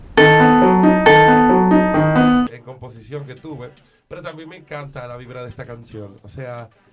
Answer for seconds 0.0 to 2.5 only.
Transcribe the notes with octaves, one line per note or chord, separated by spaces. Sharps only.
D#3 A4
B3
F#3
D#4
D#3 A4
B3
F#3
D#4
D#3
B3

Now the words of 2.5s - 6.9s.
en composición que tuve. Pero también me encanta la vibra de esta canción. O sea,